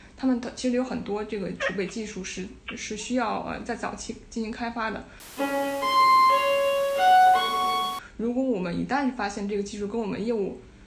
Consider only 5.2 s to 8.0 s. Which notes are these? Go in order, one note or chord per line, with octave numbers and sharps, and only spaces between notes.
C#4
C6
C#5
F#5
C#6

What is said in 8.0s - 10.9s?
如果我们一旦发现这个技术跟我们业务，